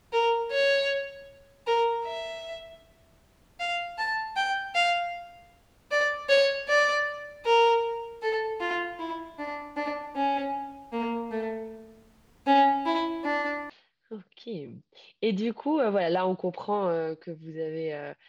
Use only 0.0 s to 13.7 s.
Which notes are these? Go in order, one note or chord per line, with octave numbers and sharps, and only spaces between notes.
A#4
C#5
A#4
E5
F5
A5
G5
F5
D5
C#5
D5
A#4
A4
F4
E4
D4
D4
C#4
A#3
A3
C#4
E4
D4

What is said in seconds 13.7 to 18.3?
Ok. Et du coup, euh, voilà, là, on comprend euh, que vous avez euh,